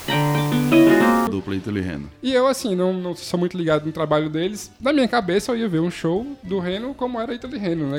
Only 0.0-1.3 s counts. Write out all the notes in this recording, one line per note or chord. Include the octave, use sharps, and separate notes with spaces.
D3 G5 A#5 B5
G5 D6
B3
E4 C#5 D#5
G#3 F4 F#4 G#4
A#3 C4 C5